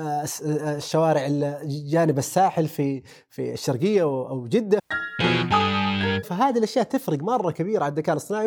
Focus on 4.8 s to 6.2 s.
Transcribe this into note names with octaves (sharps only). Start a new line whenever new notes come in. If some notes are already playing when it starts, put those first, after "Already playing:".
F6 G#6 A#6
B2 E3 F3 G#4
G2 G3 A4 G#5 D#6
A#4 G#6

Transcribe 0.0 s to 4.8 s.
الشوارع جانب الساحل في في الشرقية أو جدة.